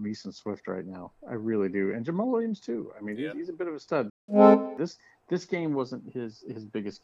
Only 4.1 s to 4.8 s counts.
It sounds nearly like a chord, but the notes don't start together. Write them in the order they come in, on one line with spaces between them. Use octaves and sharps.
G#3 C4 A4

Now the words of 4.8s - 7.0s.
This this game wasn't his his biggest